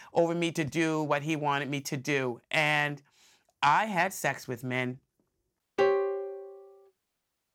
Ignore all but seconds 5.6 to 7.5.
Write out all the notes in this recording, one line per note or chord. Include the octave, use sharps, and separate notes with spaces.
G4 C5 C#5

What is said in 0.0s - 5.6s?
over me to do what he wanted me to do, and I had sex with men